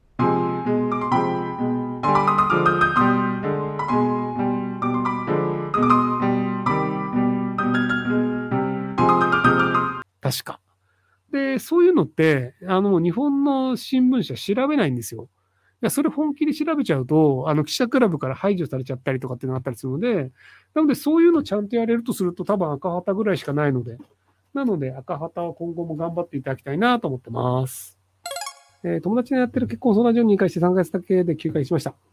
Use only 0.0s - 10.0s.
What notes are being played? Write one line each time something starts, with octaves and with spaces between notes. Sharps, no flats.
C3 F3 G#3 G#5 C6
B2 G#3
D6
C6
C3 F3 G#3 G5 B5
B2 G#3
D3 G3 G#5 C6
B5 D6
C6 D#6
C6 D#6
D3 F3 G#3 D6 F6
D#6 G6
D#6 G6
B2 G3 C6 D#6
D3 G#3
B5
B2 G#3 G#5 C6
B2 G3
B2 G3 D6
C6
B5 D6
D3 F3 G#3
B2 G#3 D#6
D6
C6 D#6
B2 G3
C3 D#3 G3 B5 D6
B2 G3
B2 G3 D#6 G6
F6 G#6
F6 G#6
B2 G#3
C3 G3
C3 F3 G#3 G#5 C6
C6 D#6
D#6 G6
D6 F6
C3 F3 G#3 D#6 G6
D6 F6
C6 D#6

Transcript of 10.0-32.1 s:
確か。で、そういうのって、あの、日本の新聞社調べないんですよ。いや、それ本気で調べちゃうと、あの、記者クラブから排除されちゃったりとかっていうのがあったりするので、なので、そういうのちゃんとやれるとすると、多分赤旗ぐらいしかないので、なので、赤旗は今後も頑張っていただきたいなと思ってます。えー、友達のやってる結婚相談所に2回して3ヶ月だけで休会しました。